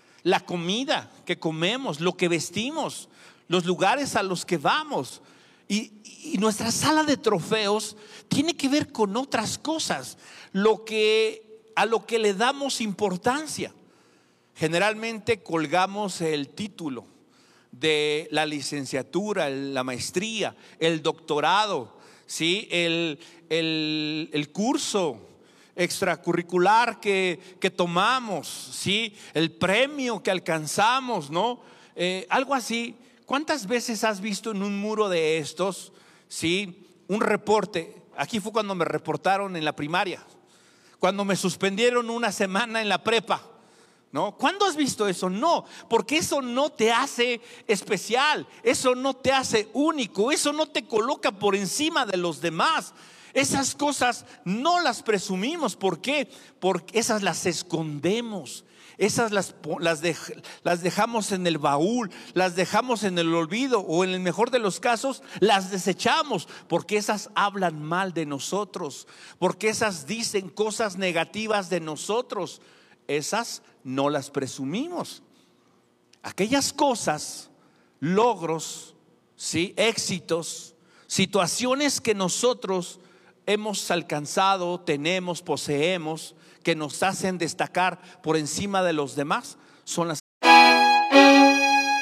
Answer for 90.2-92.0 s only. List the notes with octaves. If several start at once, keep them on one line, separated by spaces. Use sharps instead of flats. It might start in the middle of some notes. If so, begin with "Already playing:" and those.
B3 E4 G4 G#5
C#4 G4 G#5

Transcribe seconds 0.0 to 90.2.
la comida que comemos, lo que vestimos, los lugares a los que vamos. Y, nuestra sala de trofeos tiene que ver con otras cosas, lo que, a lo que le damos importancia. Generalmente colgamos el título de la licenciatura, la maestría, el doctorado, ¿sí? el, el, curso extracurricular que, que, tomamos, ¿sí? el premio que alcanzamos, ¿no? Eh, algo así. ¿Cuántas veces has visto en un muro de estos, sí, un reporte? Aquí fue cuando me reportaron en la primaria, cuando me suspendieron una semana en la prepa. ¿No? ¿Cuándo has visto eso? No, porque eso no te hace especial, eso no te hace único, eso no te coloca por encima de los demás. Esas cosas no las presumimos, ¿por qué? Porque esas las escondemos. Esas las, las, dejamos en el baúl, las dejamos en el olvido o en el mejor de los casos las desechamos porque esas hablan mal de nosotros, porque esas dicen cosas negativas de nosotros. Esas no las presumimos. Aquellas cosas, logros, ¿sí? éxitos, situaciones que nosotros hemos alcanzado, tenemos, poseemos, que nos hacen destacar por encima de los demás, son las